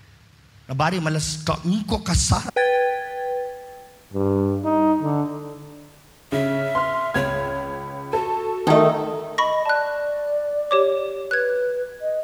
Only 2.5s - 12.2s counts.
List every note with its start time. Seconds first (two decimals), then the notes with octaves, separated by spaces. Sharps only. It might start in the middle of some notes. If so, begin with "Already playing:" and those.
2.56 B4 G5 G#6 A6
4.13 G2
4.64 D#4
5.02 D3
6.32 C#3 E5
6.75 C6 F6
7.14 C#2 C#5 G#6
8.13 F#4 A4
8.67 D#3 A3 D#4
9.38 D#5 B5 C#6 A#6
9.66 D5 A5 F#6
10.71 G4 C#5 D6
11.31 B4 F#6 G#6
12.01 D#5